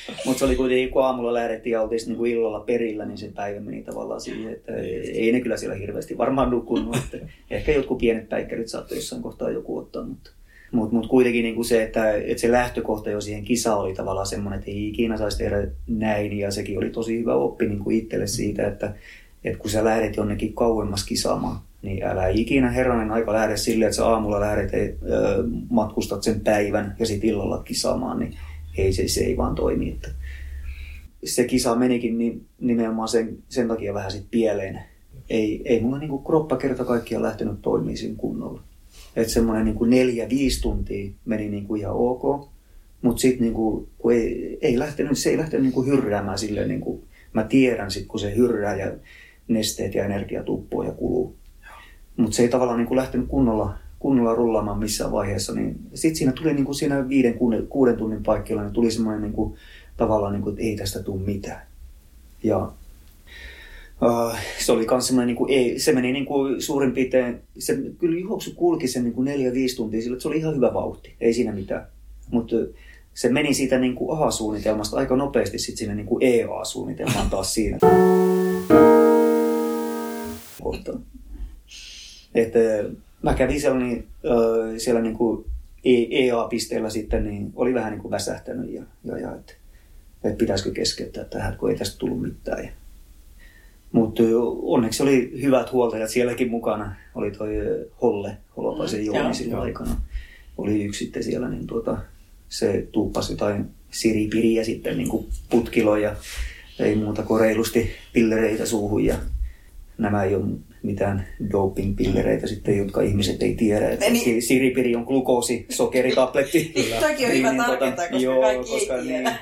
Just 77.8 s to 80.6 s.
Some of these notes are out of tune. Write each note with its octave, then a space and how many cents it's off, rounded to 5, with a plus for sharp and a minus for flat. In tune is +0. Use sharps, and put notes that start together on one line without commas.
F#3 +0 A4 +0 F#5 -25
A#3 +0 D#4 +5 G#4 +0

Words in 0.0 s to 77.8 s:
mutta se oli kuitenkin, kun aamulla lähdettiin ja oltiin niin kuin illalla perillä, niin se päivä meni tavallaan siihen, että ei ne kyllä siellä hirveästi varmaan nukkunut. Että ehkä jotkut pienet päikkärit saattoi jossain kohtaa joku ottaa, mutta, mutta, mutta kuitenkin niin kuin se, että, että se lähtökohta jo siihen kisaan oli tavallaan semmoinen, että ei ikinä saisi tehdä näin ja sekin oli tosi hyvä oppi niin kuin itselle siitä, että että kun sä lähdet jonnekin kauemmas kisaamaan, niin älä ikinä herranen aika lähde silleen, että sä aamulla lähdet, äh, matkustat sen päivän ja sitten illalla kisaamaan, niin ei se, se ei vaan toimi. Että se kisa menikin niin nimenomaan sen, sen takia vähän sit pieleen. Ei, ei mulla niinku kroppa kerta kaikkiaan lähtenyt toimimaan siinä kunnolla. Että semmoinen niinku neljä, viisi tuntia meni niinku ihan ok, mutta sitten niinku, kun ei, ei lähtenyt, se ei lähtenyt niinku hyrräämään silleen, niinku, mä tiedän sitten kun se hyrrää ja nesteet ja energia tuppoo ja kuluu. Mutta se ei tavallaan niin kuin lähtenyt kunnolla, kunnolla rullaamaan missään vaiheessa. Niin sitten siinä tuli niin kuin siinä viiden, kuuden, kuuden tunnin paikkeilla, niin tuli semmoinen niin kuin, tavallaan, niin kuin, että ei tästä tule mitään. Ja Uh, se oli myös semmoinen, niin kuin, ei, se meni niin kuin suurin piirtein, se kyllä juoksu kulki sen niin kuin neljä, viisi tuntia sillä, että se oli ihan hyvä vauhti, ei siinä mitään. Mutta se meni siitä niin kuin A-suunnitelmasta aika nopeasti sitten sinne niin kuin EA-suunnitelmaan taas siinä